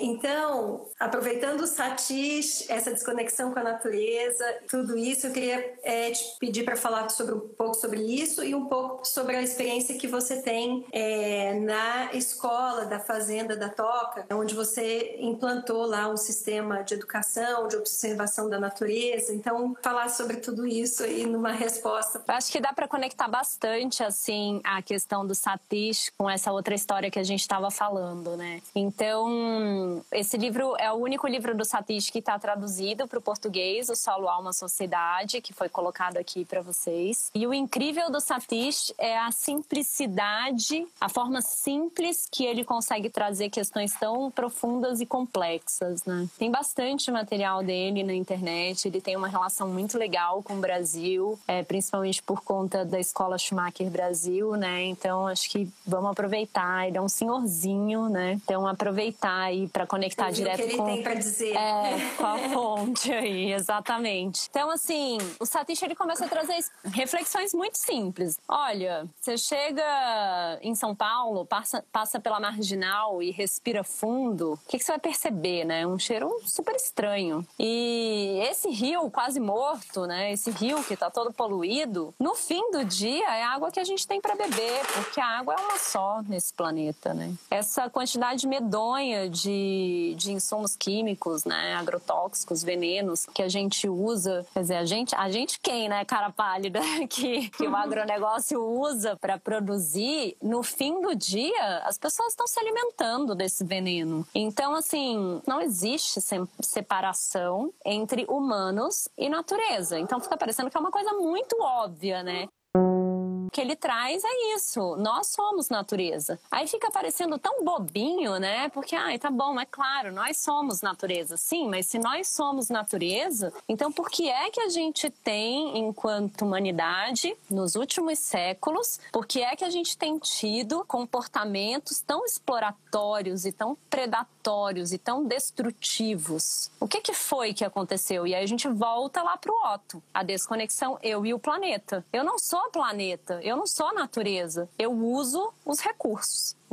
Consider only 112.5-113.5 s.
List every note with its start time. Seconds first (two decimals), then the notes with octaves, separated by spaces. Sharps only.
112.75 F#3